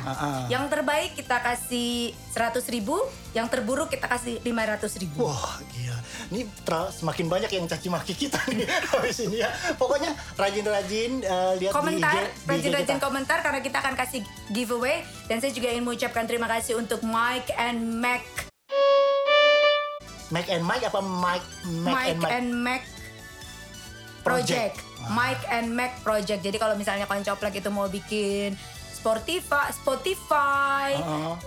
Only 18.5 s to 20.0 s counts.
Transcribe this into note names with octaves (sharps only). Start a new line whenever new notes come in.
C#5
D5